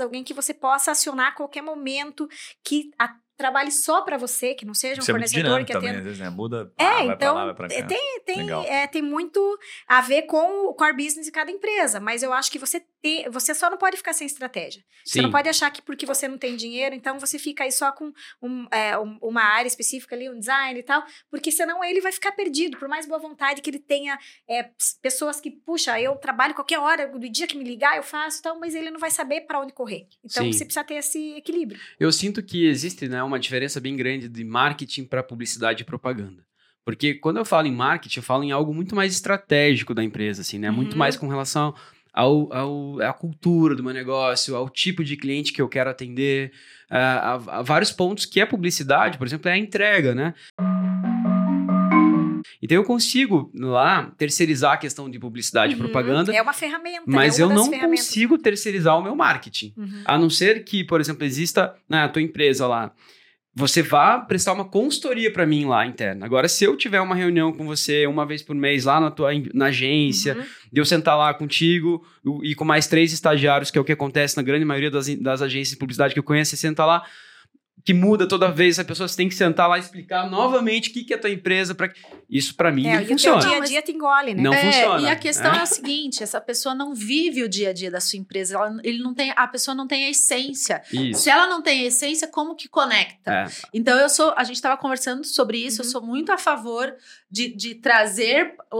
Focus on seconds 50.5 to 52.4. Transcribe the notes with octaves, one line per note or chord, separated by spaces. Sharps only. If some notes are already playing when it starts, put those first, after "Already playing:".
F#3
F#3
A#3
F#3
C#4
F#3
A#3 D#4
E3